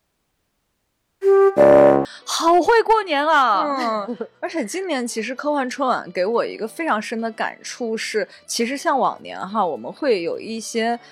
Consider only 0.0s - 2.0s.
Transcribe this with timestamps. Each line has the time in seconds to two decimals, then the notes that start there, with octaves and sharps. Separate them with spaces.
1.23 G4
1.57 C#2 D5